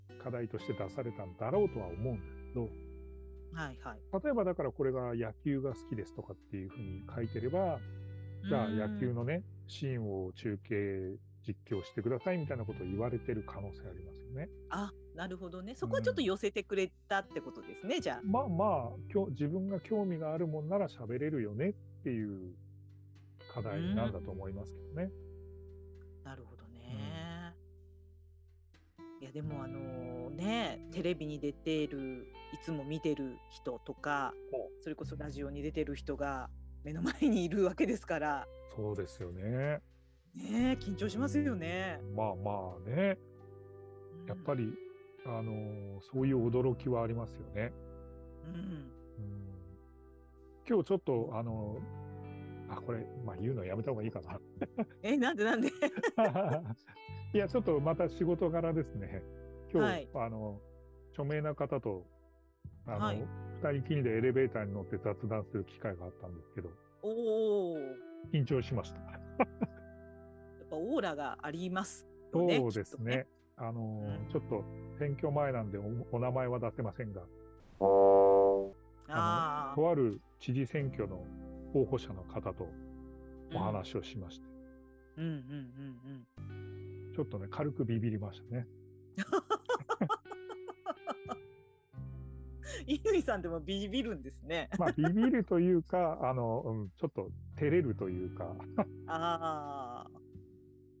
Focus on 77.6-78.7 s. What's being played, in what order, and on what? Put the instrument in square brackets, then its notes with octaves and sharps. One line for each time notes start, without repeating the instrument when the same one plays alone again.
[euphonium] G2